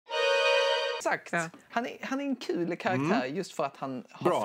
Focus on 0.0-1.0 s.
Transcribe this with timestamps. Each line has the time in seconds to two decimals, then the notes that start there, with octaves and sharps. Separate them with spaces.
0.10 A#4 B4 C#5 D#5 F#6 G6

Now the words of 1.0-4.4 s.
exakt. Ja. Han, är, han är en kul karaktär just för att han har Bra,